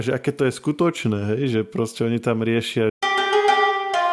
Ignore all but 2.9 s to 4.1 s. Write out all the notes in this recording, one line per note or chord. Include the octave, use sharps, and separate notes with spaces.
G4
G4
G#4
G4
F4